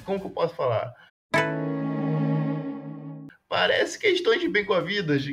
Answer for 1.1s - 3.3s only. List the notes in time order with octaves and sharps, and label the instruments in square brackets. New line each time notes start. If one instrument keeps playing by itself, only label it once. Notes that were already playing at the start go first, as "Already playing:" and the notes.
[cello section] D#3 A3 C#4 [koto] E4 A4 B4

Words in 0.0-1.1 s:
Como que eu posso falar?